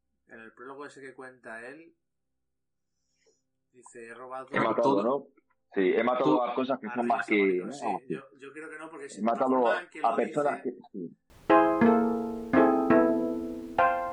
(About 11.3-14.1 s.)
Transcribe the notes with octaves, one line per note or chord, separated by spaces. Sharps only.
E4 G#4 C5 G#5
A#3 G#4 A4
C4 D#4 E4 G#4 A4
B3 E4 A4
C5 F5 G5 A5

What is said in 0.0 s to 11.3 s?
En el prólogo ese que cuenta él, Dice, he robado... He matado, ¿no? Sí, he matado a cosas que son más que... Sí, yo, yo, creo que no, porque si he matado a personas que... Sí.